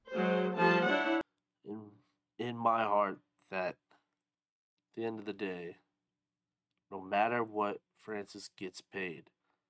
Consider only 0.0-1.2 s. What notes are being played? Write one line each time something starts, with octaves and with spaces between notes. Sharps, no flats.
F#3 G#3 C5
F3 G3 A3 A5
D4 E4 C#5 F#5